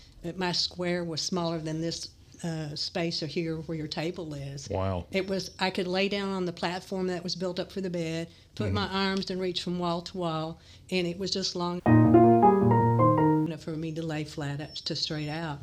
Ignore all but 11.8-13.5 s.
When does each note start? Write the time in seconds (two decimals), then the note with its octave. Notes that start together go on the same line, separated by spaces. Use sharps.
11.86 A#2 D#4 D#5
12.05 A#2
12.14 F4 F5
12.24 A#3
12.42 G3 G#4 G#5
12.61 A#2
12.71 A#4 A#5
12.80 A#2
12.99 D#3 C5 C6
13.18 D#3 A#4 A#5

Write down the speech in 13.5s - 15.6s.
enough for me to lay flat out, to straight out.